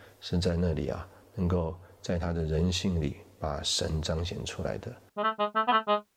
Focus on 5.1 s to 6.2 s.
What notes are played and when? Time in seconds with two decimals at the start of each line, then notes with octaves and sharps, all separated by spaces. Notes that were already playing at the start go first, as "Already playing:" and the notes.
5.17 G#3
5.24 A3
5.39 G#3
5.55 A3
5.68 B3
5.72 A3
5.88 G#3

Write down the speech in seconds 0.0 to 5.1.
是在那里啊，能够在他的人性里把神彰显出来的